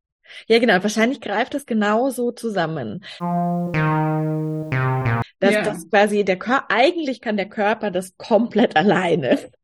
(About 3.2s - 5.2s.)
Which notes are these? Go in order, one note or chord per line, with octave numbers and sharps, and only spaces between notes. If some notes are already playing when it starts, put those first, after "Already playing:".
Already playing: F3
D#3
C3
A#2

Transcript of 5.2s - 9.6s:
dass ja. das quasi der Körper, eigentlich kann der Körper das komplett alleine.